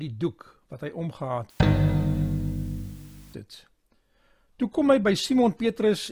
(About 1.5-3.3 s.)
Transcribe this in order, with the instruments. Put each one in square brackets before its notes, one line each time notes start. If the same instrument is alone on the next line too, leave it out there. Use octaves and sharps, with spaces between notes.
[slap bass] G1 D#3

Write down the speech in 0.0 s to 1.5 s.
die doek wat hy omgehad